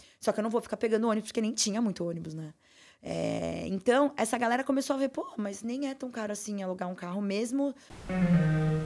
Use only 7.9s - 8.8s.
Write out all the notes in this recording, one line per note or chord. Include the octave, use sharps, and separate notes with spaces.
F#3
F3
D#3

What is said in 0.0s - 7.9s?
Só que eu não vou ficar pegando ônibus, porque nem tinha muito ônibus, né? É, então, essa galera começou a ver, pô, mas nem é tão caro assim alugar um carro, mesmo